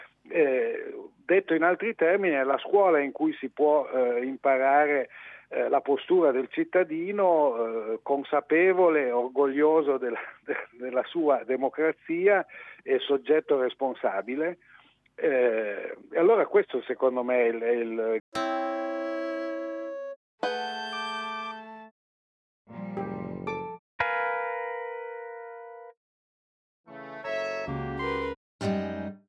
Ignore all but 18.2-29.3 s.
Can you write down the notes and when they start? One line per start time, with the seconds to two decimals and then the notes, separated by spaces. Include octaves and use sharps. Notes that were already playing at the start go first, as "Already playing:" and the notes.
18.35 C4 E4 C#5
20.43 A3 G#4 B4 F#5 A5 G6
20.93 D6
22.68 A#2 F3 G3
22.97 F#1 G4
23.47 A4 D6
24.00 A#4 B4 F5 G#5
26.88 C#3 E3 A3 C#6
27.24 F#1 A4 C#5 E5 A#5
27.67 C#2 A#3 F#4 G4
27.99 A#4 B4 C6
28.61 F#2 G3 G#3 B3 D#4